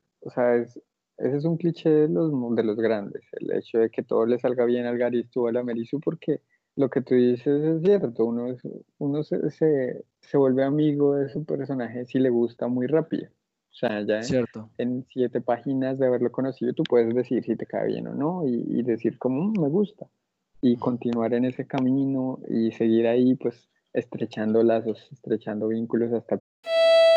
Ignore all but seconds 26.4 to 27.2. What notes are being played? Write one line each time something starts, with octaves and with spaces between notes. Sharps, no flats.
E5